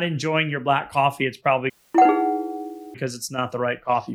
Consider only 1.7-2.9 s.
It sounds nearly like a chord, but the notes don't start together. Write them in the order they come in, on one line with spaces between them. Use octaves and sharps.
E4 F#5 B4 D#4 G#4